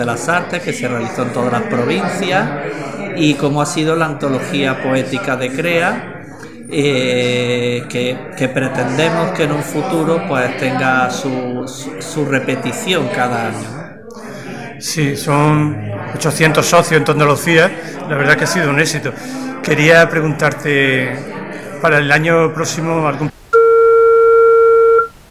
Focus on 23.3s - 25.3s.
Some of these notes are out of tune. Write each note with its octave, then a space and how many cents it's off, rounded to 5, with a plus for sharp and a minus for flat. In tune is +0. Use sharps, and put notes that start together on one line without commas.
A#4 -35